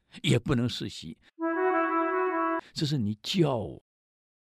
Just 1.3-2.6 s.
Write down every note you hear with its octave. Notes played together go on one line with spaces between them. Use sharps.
E4
F#4
E4
E4
F#4
E4